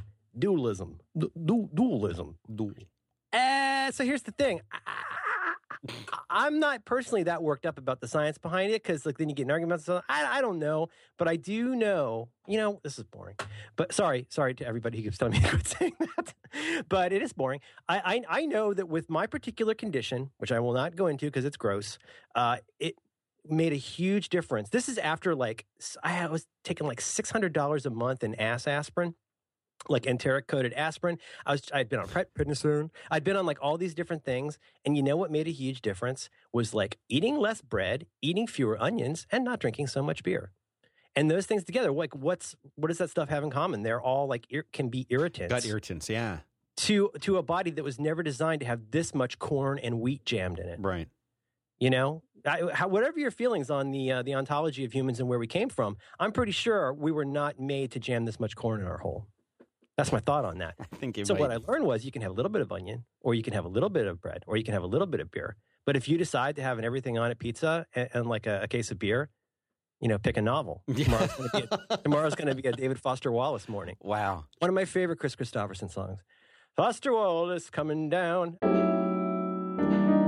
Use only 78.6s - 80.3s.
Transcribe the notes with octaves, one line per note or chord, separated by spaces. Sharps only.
F#3 A3 C4 D#4 E4 G4
E3 G3 A#3 D4
D4
D#4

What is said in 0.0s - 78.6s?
Dualism. Du- du- dualism. Uh, so here's the thing. I, I'm not personally that worked up about the science behind it because, like, then you get an argument. So I, I don't know, but I do know. You know, this is boring. But sorry, sorry to everybody who keeps telling me to quit saying that. But it is boring. I, I I know that with my particular condition, which I will not go into because it's gross, uh, it made a huge difference. This is after like I was taking like six hundred dollars a month in ass aspirin like enteric coated aspirin. I was I'd been on prednisone. I'd been on like all these different things, and you know what made a huge difference was like eating less bread, eating fewer onions, and not drinking so much beer. And those things together, like what's what does that stuff have in common? They're all like ir- can be irritants Gut irritants. Yeah. to to a body that was never designed to have this much corn and wheat jammed in it. Right. You know, I, how, whatever your feelings on the uh, the ontology of humans and where we came from, I'm pretty sure we were not made to jam this much corn in our hole. That's my thought on that. I think So might. what I learned was you can have a little bit of onion, or you can have a little bit of bread, or you can have a little bit of beer. But if you decide to have an everything on it pizza and, and like a, a case of beer, you know, pick a novel. Tomorrow's going to be a, going to be a David Foster Wallace morning. wow. One of my favorite Kris Kristofferson songs. Foster Wallace coming down.